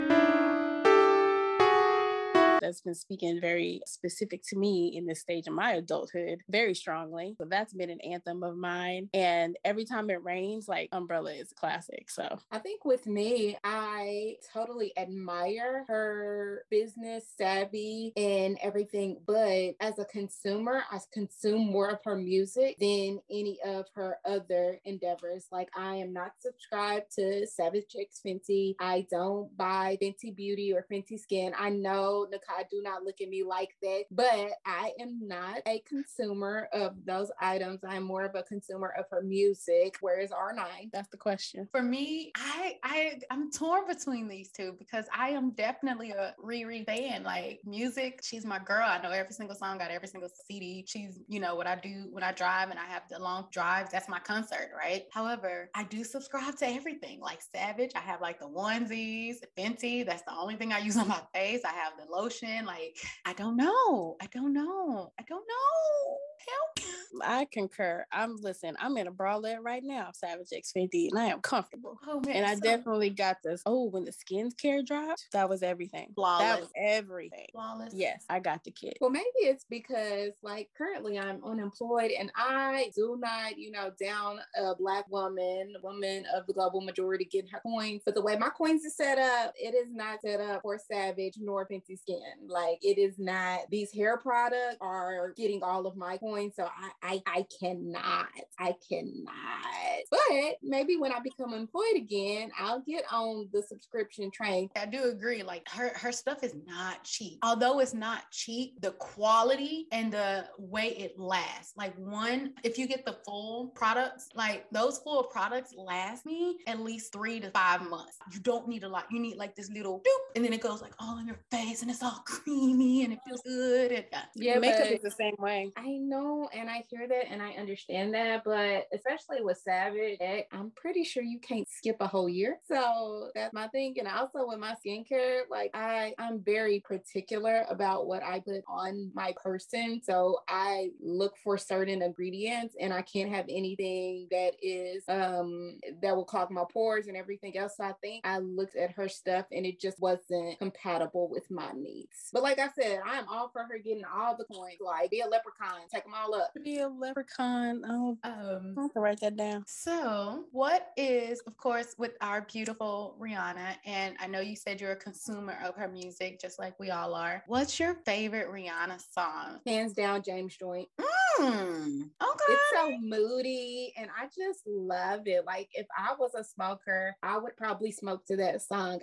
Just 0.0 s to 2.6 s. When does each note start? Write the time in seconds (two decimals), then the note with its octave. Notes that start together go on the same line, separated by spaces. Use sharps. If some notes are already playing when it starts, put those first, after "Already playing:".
Already playing: C#4 D#4
0.10 D4 E4
0.85 G4 A4
1.60 F#4 G#4
2.35 E4 F#4